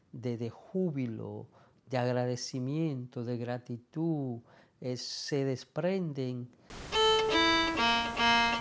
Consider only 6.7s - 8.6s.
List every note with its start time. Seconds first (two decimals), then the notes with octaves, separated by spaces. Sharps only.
6.92 A4
7.30 E4
7.77 A#3
8.16 A#3